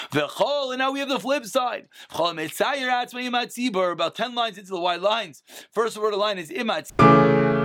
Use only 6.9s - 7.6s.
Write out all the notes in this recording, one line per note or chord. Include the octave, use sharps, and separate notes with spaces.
C#3 E3 A3 D6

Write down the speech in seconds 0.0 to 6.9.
V'chol. And now we have the flip side. V'chol Mitzayer Atzma Imat Tzibur. About ten lines into the white lines. First word of line is Imat.